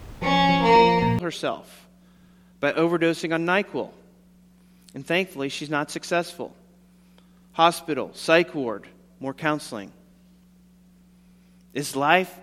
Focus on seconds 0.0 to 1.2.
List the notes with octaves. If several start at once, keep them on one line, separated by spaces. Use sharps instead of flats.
F3 C#4
F3
A#3
F3
A#2